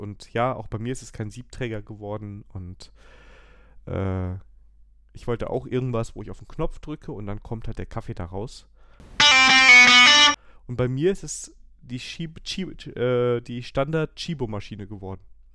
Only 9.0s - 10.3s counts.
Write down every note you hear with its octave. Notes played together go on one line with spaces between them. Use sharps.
D4
C4
C4
B3
B3
D4